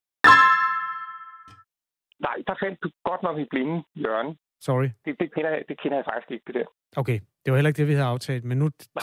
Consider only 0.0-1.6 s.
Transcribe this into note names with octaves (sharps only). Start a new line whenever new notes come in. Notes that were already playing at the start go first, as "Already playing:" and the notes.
C6 E6 G#6 A6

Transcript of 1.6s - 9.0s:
Nej, der fandt du godt nok i blinde hjørne. Sorry. Det, det, kender jeg, det kender jeg faktisk ikke, det der. Okay, det var heller ikke det, vi havde aftalt, men nu Nej.